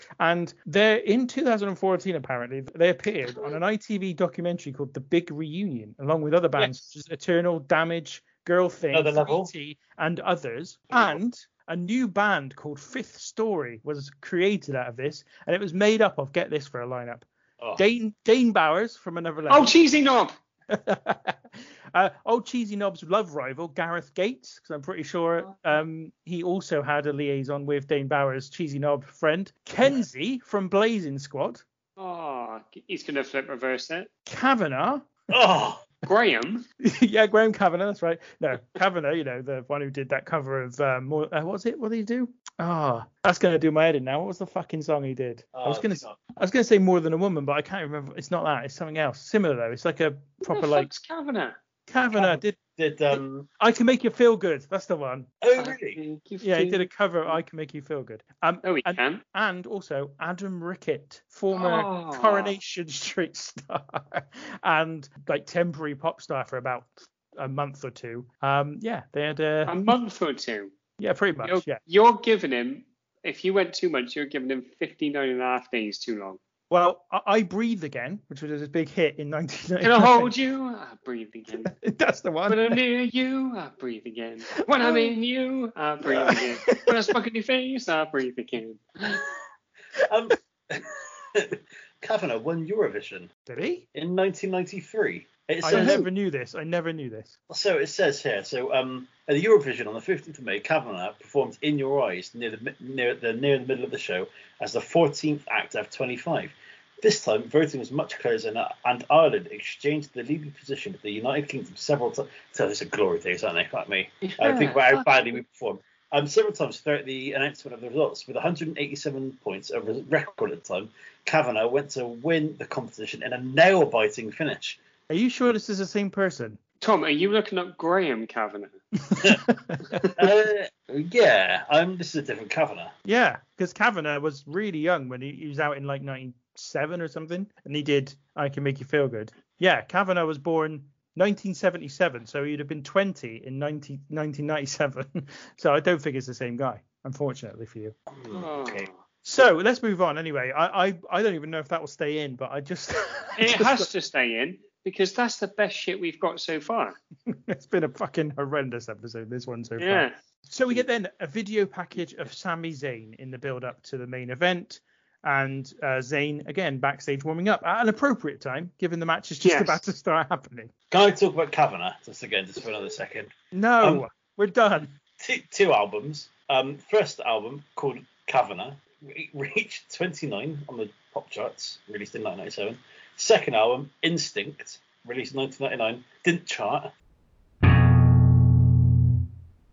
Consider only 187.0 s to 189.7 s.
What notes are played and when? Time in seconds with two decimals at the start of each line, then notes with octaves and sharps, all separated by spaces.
187.63 F2 B2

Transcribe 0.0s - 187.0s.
and they're in 2014 apparently they appeared on an ITV documentary called The Big Reunion, along with other bands such as Eternal, Damage, Girl Thing, Another level. And others, and a new band called Fifth Story was created out of this, and it was made up of get this for a lineup. Oh. Dane Dane Bowers from Another Level. Oh, cheesy knob! uh, old cheesy knob's love rival Gareth Gates, because I'm pretty sure um, he also had a liaison with Dane Bowers' cheesy knob friend Kenzie from Blazing Squad, Oh, he's gonna flip reverse it. Kavanagh, Oh, Graham. yeah, Graham Kavanagh, that's right. No, Kavanagh, you know, the one who did that cover of um, more, uh, what was it? What did he do? Ah, that's gonna do my head in now. What was the fucking song he did? I was Oh, gonna, not- I was gonna say more than a woman, but I can't remember. It's not that. It's something else. Similar though. It's like a proper like Kavanagh? Kavanagh did. did um? I can make you feel good. That's the one. Oh really? Yeah, he did a cover of I Can Make You Feel Good. Um, Oh, he and, can. and also Adam Rickett, former Oh. Coronation Street star and like temporary pop star for about a month or two. Um, yeah, they had A a month or two. yeah, pretty much. You're, Yeah. you're giving him. If you went too much, you're giving him 59 and a half days too long. Well, I, I Breathe Again, which was a big hit in Can I hold you? I breathe again. That's the one. When I'm near you, I breathe again. When I'm in you, I breathe again. When I smoke in your face, I breathe again. Um, Kavanagh won Eurovision Did he? in 1993. It I never knew this. I never knew this. so it says here. So um, at the Eurovision on the 15th of May, Kavanagh performed "In Your Eyes" near the near the near the middle of the show as the 14th act of 25. This time, voting was much closer, and, and Ireland exchanged the leading position with the United Kingdom several times. So it's a glory days, aren't they? Like me. I think about how badly we performed. Um, several times throughout the announcement of the results, with 187 points, a record at the time, Kavanagh went to win the competition in a nail-biting finish. Are you sure this is the same person? Tom, are you looking up Graham Kavanagh? uh, yeah, um, this is a different Kavanagh. Yeah, because Kavanagh was really young when he, he was out in like 97 or something, and he did I Can Make You Feel Good. Yeah, Kavanagh was born 1977, so he'd have been 20 in 19, 1997. so I don't think it's the same guy, unfortunately for you. Oh. Okay. So let's move on anyway. I I, I don't even know if that will stay in, but I just. It just- has to stay in because that's the best shit we've got so far. it's been a fucking horrendous episode, this one so far. Yeah. So we get then a video package of Sami Zayn in the build up to the main event. And uh, Zayn again backstage warming up at an appropriate time, given the match is just Yes. about to start happening. Can I talk about Kavanagh just again, just for another second? No, Um, we're done. Two, two albums. Um, first album called Kavanagh re- reached 29 on the pop charts, released in 1997. Second album, Instinct, released in 1999, didn't chart.